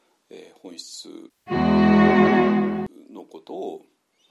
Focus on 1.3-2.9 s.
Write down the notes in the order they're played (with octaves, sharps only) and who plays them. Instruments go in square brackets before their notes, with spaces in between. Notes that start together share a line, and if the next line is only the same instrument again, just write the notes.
[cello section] E2 G#3 F#4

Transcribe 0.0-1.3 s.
えー本質